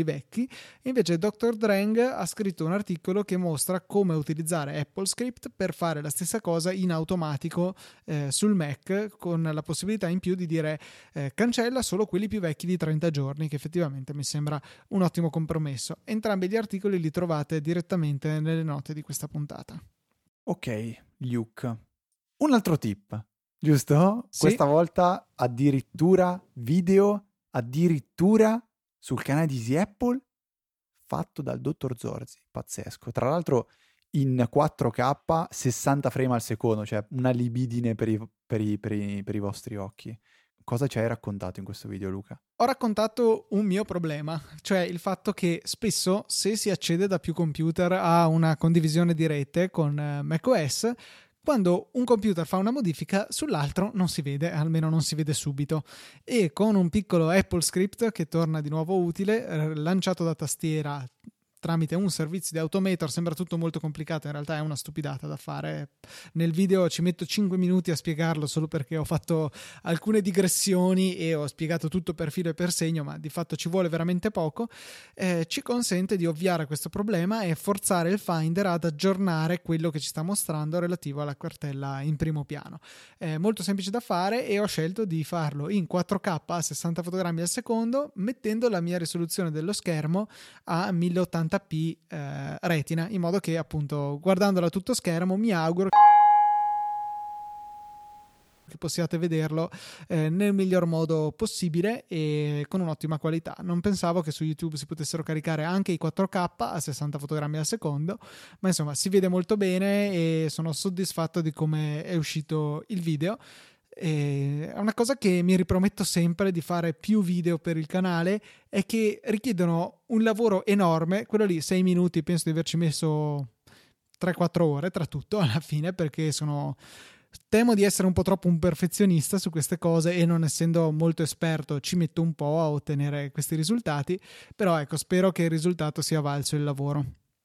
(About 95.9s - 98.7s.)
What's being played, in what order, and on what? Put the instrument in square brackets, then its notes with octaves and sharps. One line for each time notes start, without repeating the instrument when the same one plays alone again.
[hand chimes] G#5 C6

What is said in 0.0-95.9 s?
vecchi. Invece Dr. Drang ha scritto un articolo che mostra come utilizzare AppleScript per fare la stessa cosa in automatico eh, sul Mac, con la possibilità in più di dire eh, cancella solo quelli più vecchi di 30 giorni, che effettivamente mi sembra un ottimo compromesso Entrambi gli articoli li trovate direttamente nelle note di questa puntata. Ok, Luke. Un altro tip, giusto? Sì. Questa volta addirittura video, addirittura sul canale di Easy Apple, fatto dal dottor Zorzi. Pazzesco. Tra l'altro in 4K, 60 frame al secondo, cioè una libidine per i, per i, per i, per i vostri occhi. Cosa ci hai raccontato in questo video, Luca? Ho raccontato un mio problema, cioè il fatto che spesso se si accede da più computer a una condivisione di rete con eh, macOS, quando un computer fa una modifica sull'altro non si vede, almeno non si vede subito. E con un piccolo Apple script che torna di nuovo utile, lanciato da tastiera tramite un servizio di Automator sembra tutto molto complicato in realtà è una stupidata da fare. Nel video ci metto 5 minuti a spiegarlo solo perché ho fatto alcune digressioni e ho spiegato tutto per filo e per segno ma di fatto ci vuole veramente poco. Eh, ci consente di ovviare questo problema e forzare il Finder ad aggiornare quello che ci sta mostrando relativo alla cartella in primo piano. È molto semplice da fare e ho scelto di farlo in 4K a 60 fotogrammi al secondo mettendo la mia risoluzione dello schermo a 1080 1080p eh, retina in modo che appunto guardandolo a tutto schermo mi auguro